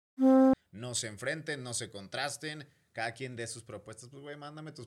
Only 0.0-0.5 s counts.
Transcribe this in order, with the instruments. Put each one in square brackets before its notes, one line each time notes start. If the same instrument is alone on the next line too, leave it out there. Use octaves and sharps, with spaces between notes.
[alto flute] C4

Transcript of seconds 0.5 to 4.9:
no se enfrenten, no se contrasten, cada quien dé sus propuestas, pues güey, mándame tus